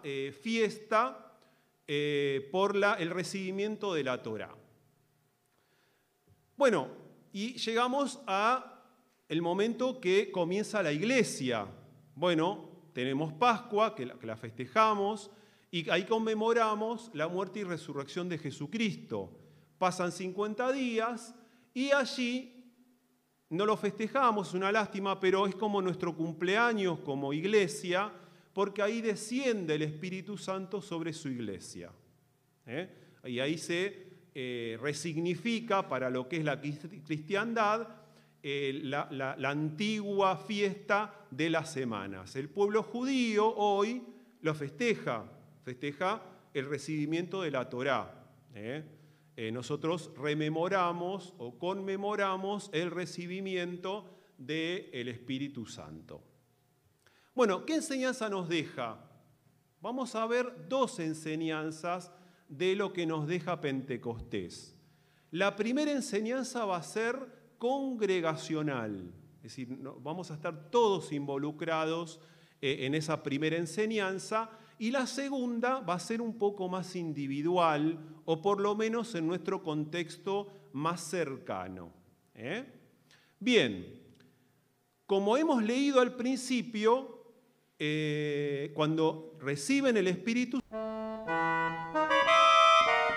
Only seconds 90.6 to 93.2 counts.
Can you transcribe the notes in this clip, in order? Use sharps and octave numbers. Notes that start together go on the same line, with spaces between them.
A3
E3 B4
D#4
C#5 B5 D6
E5 C6 D6 D#6
A#4 D#5 F5 F#5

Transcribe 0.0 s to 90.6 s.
eh, fiesta eh, por la, el recibimiento de la Torah. Bueno, y llegamos a el momento que comienza la iglesia. Bueno, tenemos Pascua, que la, festejamos, y ahí conmemoramos la muerte y resurrección de Jesucristo. Pasan 50 días y allí no lo festejamos, es una lástima, pero es como nuestro cumpleaños como iglesia, porque ahí desciende el Espíritu Santo sobre su iglesia. ¿eh? Y ahí se eh, resignifica para lo que es la cristiandad eh, la, antigua fiesta de las semanas. El pueblo judío hoy lo festeja, festeja el recibimiento de la Torá. nosotros rememoramos o conmemoramos el recibimiento del Espíritu Santo. Bueno, ¿qué enseñanza nos deja? Vamos a ver dos enseñanzas de lo que nos deja Pentecostés. La primera enseñanza va a ser congregacional. Es decir, vamos a estar todos involucrados eh, en esa primera enseñanza y la segunda va a ser un poco más individual o por lo menos en nuestro contexto más cercano. ¿eh? Bien, como hemos leído al principio, eh, cuando reciben el Espíritu